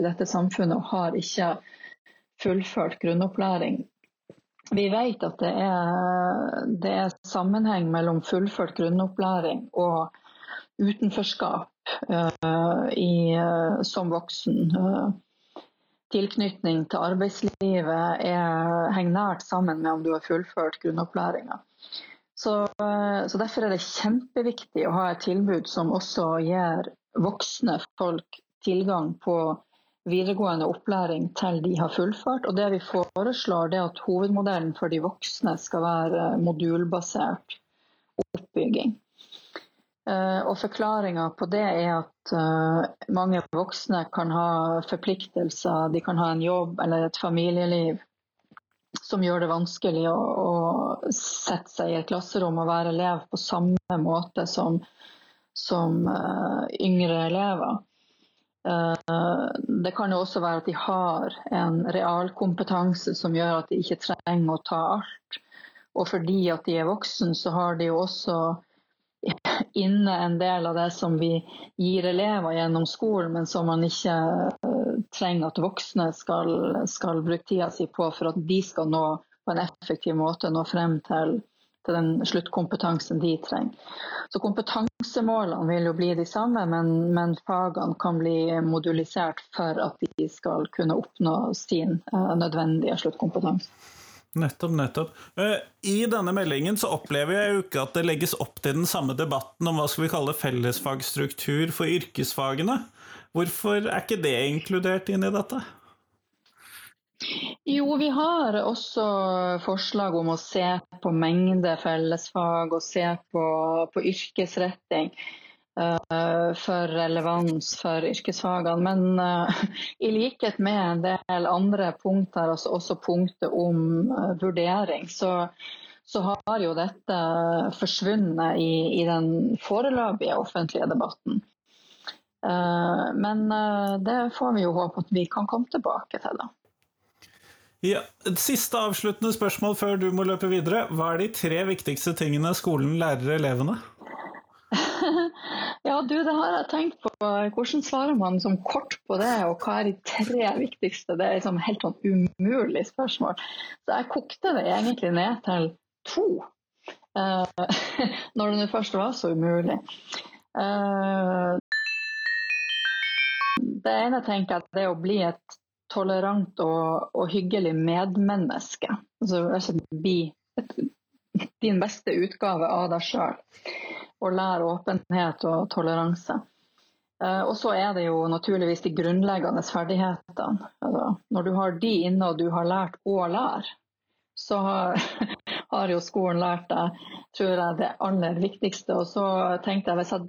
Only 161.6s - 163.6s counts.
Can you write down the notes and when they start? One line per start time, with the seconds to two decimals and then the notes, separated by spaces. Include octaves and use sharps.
161.72 A6
161.86 E7
162.26 A#6
162.50 D#7
162.69 G7
162.85 G6
163.03 C#7
163.18 D7
163.41 C#6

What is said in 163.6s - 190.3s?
det ene tenker jeg det er å bli et tolerant og, og hyggelig medmenneske. Altså bli din beste utgave av deg sjøl. Og lære åpenhet og toleranse. Eh, og så er det jo naturligvis de grunnleggende ferdighetene. Altså, når du har de inne og du har lært å lære, så har, jo skolen lært deg tror jeg, det aller viktigste. Og så tenkte jeg hvis jeg